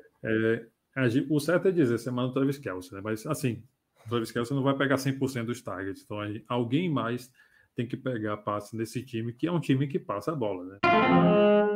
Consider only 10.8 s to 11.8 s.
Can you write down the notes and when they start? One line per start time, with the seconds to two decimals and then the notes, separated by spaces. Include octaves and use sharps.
10.84 F4
10.93 A3
11.02 C4
11.12 F3
11.21 G#3